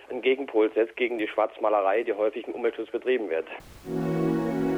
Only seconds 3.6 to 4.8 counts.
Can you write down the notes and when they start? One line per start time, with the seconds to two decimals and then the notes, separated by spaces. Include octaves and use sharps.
3.83 E3 A#3 C#4 F#4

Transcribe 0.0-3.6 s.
einen Gegenpol setzt gegen die Schwarzmalerei, die häufig im Umweltschutz betrieben wird.